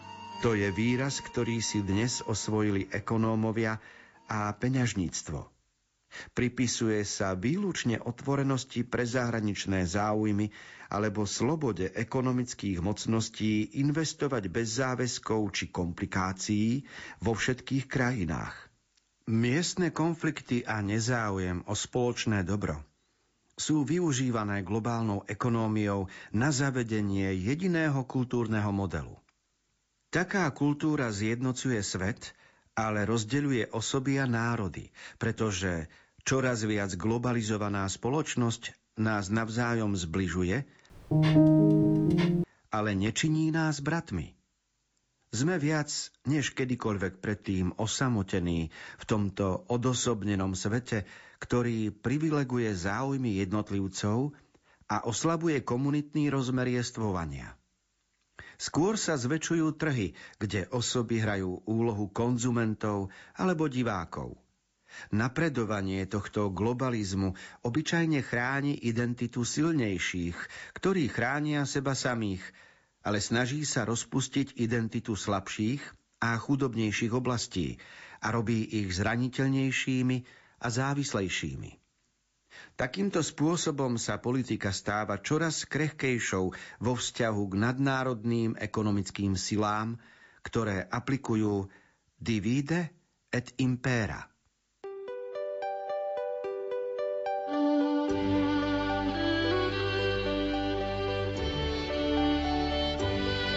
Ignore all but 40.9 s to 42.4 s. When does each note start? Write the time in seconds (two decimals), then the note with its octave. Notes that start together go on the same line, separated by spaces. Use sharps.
41.11 D#3
41.35 D#4
41.59 G#3
41.82 D#3
42.06 F3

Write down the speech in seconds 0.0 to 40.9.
to je výraz, ktorý si dnes osvojili ekonómovia a peňažníctvo. Pripisuje sa výlučne otvorenosti pre zahraničné záujmy alebo slobode ekonomických mocností investovať bez záväzkov či komplikácií vo všetkých krajinách. Miestne konflikty a nezáujem o spoločné dobro sú využívané globálnou ekonómiou na zavedenie jediného kultúrneho modelu. Taká kultúra zjednocuje svet, ale rozdeľuje osoby a národy, pretože čoraz viac globalizovaná spoločnosť nás navzájom zbližuje,